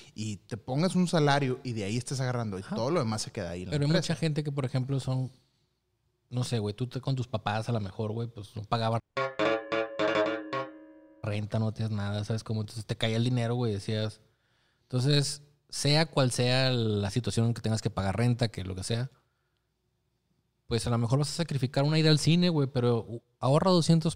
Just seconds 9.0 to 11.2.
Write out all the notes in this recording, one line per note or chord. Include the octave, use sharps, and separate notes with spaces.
C3
G#2
A2
A2
G#2
A2
G#2
A2
C3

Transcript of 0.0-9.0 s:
y te pongas un salario y de ahí estés agarrando y todo lo demás se queda ahí. En la Pero hay empresa. mucha gente que, por ejemplo, son no sé, güey, tú te- con tus papás a lo mejor, güey, pues no pagabas